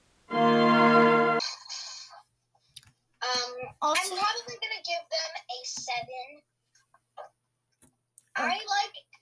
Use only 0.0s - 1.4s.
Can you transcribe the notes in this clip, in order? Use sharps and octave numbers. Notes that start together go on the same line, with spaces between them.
D#3 A#3 F4 F5 C6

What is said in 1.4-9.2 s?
Um, also, I'm probably gonna give them a seven. I like